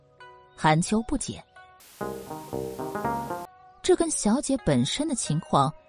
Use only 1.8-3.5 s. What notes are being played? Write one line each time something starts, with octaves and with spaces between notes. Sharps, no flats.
C2 G#3
C3 D#3
C2
C3 D#3
G#3
C#2 A#3
F3